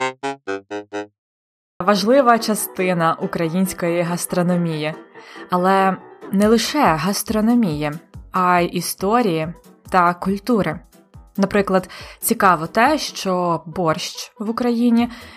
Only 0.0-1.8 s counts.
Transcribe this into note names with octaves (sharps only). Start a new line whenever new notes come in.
C3
C#3
G2
G#2
G#2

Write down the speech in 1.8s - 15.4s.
важлива частина української гастрономії, але не лише гастрономії, а й історії та культури. Наприклад, цікаво те, що борщ в Україні